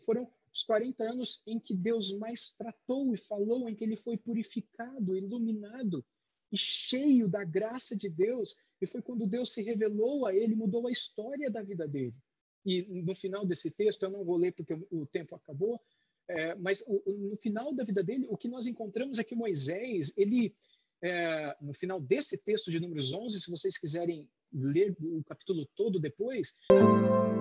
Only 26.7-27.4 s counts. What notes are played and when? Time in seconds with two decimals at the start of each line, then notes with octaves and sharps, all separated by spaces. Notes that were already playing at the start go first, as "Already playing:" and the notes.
Already playing: G3 C5
26.80 A2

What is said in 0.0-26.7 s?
Foram os 40 anos em que Deus mais tratou e falou, em que ele foi purificado, iluminado e cheio da graça de Deus. E foi quando Deus se revelou a ele, mudou a história da vida dele. E no final desse texto, eu não vou ler porque o tempo acabou, é, mas o, no final da vida dele, o que nós encontramos é que Moisés, ele, é, no final desse texto de Números 11, se vocês quiserem ler o capítulo todo depois,